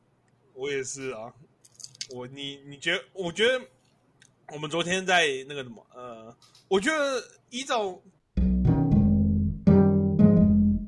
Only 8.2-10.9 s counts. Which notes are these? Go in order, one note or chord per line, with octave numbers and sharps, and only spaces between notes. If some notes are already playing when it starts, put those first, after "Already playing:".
B1
B2 D#3 C#4
F1 D#3 G#3
F#2 D#3 G3
G#2 F3 G#3
F1 G#3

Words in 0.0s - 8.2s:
我也是啊。我你你觉得？我觉得我们昨天在那个什么呃，我觉得依照